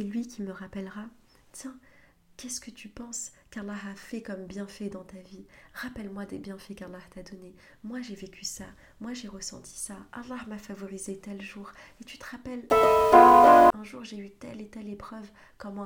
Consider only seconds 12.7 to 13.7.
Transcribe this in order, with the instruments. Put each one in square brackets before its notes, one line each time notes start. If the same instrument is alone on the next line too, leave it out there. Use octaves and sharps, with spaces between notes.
[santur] A4 E5 B5
D#5
G#3 B3 F4
G#3 D4 D#5